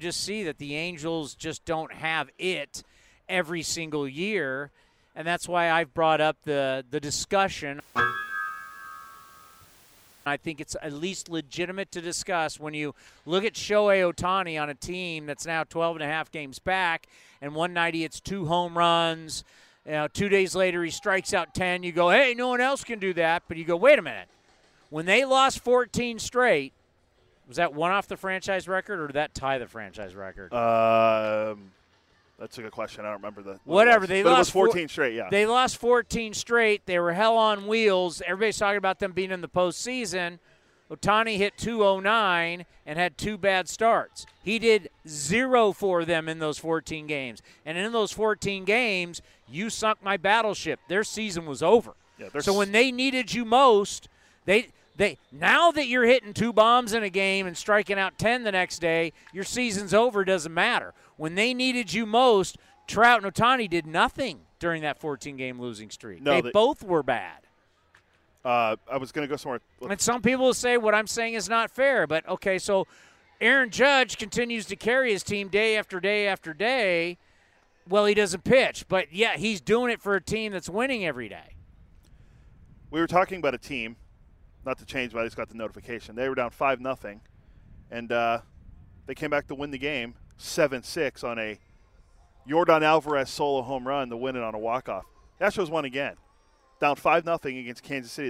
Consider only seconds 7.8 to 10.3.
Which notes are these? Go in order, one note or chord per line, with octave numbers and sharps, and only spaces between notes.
C#6 D#6 E6 G6 G#6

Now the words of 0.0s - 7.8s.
just see that the Angels just don't have it every single year. And that's why I've brought up the, the discussion.